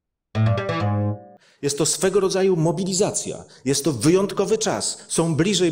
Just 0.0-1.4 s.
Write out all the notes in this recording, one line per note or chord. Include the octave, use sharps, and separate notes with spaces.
A2
G2
G3
E3
G#2